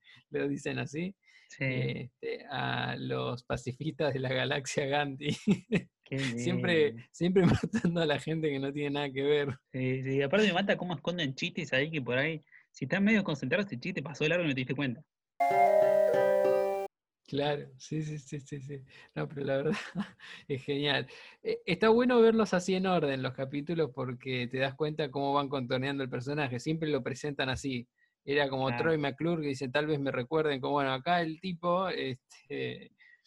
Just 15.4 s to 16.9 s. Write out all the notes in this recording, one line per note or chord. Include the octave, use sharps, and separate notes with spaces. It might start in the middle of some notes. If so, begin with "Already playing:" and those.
Already playing: C#4 F5
G3
D#5
G3
A#4
G3 C5
G4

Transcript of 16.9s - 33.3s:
Claro, sí, sí, sí, sí, sí. No, pero la verdad es genial. Eh, Está bueno verlos así en orden los capítulos porque te das cuenta cómo van contorneando el personaje. Siempre lo presentan así. Era como. Troy McClure que dice, tal vez me recuerden como, bueno, acá el tipo, este,